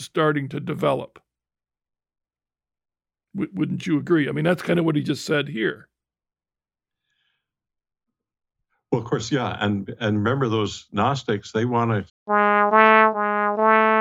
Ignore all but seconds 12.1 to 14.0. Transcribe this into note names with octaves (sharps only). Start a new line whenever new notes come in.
G#3
A3
G#3
A3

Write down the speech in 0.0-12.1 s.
starting to develop. W- wouldn't you agree? I mean, that's kind of what he just said here. Well, of course, yeah, and and remember those Gnostics; they want to